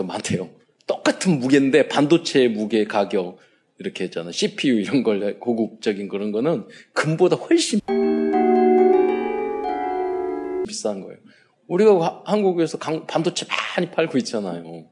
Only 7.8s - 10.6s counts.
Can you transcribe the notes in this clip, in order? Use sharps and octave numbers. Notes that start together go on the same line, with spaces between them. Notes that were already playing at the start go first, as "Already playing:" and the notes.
A#3 G4 G5
D#4
G4
A#3 F#4 F#5
A#3
F#4 F#5
D#4
C#4 G4 G5
F4 G#4 G#5
G#4 A4 G#5
C#4
C#4
F4
F#5
D4 F4 F5
F#4
A4
D4
D4
F#4